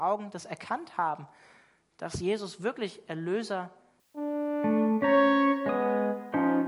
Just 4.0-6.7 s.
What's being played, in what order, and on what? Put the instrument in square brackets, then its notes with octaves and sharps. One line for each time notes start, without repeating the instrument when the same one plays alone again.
[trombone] D4
[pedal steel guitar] A3
[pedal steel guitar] C#4 C5 A#5 [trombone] C#5
[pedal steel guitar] G#3 D#6 [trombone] B3
[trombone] F3 [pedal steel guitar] C#4 D#4 C5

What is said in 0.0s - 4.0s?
Augen das erkannt haben, dass Jesus wirklich Erlöser ist